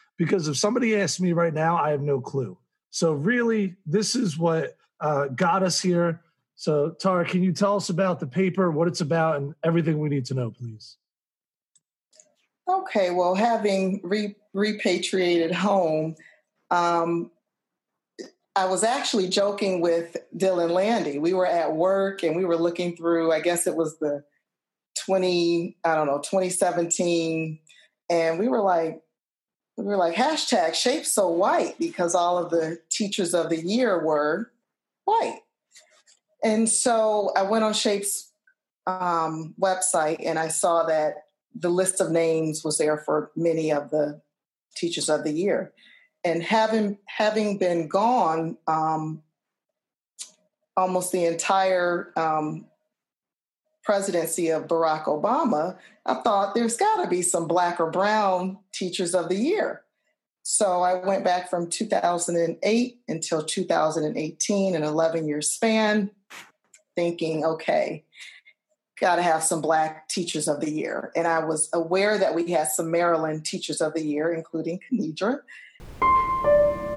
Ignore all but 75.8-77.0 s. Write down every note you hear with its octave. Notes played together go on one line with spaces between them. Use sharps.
C6
D5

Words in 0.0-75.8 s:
Because if somebody asks me right now, I have no clue. So, really, this is what uh, got us here. So, Tara, can you tell us about the paper, what it's about, and everything we need to know, please? Okay, well, having re- repatriated home, um, I was actually joking with Dylan Landy. We were at work and we were looking through, I guess it was the 20, I don't know, 2017. And we were like, we were like, hashtag shape so white because all of the teachers of the year were white. And so I went on Shape's um, website and I saw that the list of names was there for many of the teachers of the year and having having been gone um, almost the entire um, presidency of Barack Obama, I thought there's got to be some black or brown teachers of the year. So I went back from 2008 until 2018, an 11 year span, thinking, okay, got to have some Black Teachers of the Year. And I was aware that we had some Maryland Teachers of the Year, including Kennedra.